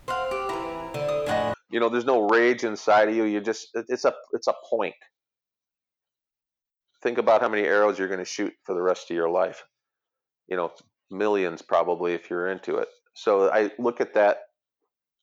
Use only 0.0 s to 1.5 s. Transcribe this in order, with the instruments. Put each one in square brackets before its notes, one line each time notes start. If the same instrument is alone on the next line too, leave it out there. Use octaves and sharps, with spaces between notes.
[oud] C4 [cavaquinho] F5 F#5 C6
[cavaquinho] G4
[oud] E3 E4 [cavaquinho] A#5
[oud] D3
[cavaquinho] D#6
[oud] F2 A2 D4 [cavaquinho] D#5 F#5 G#5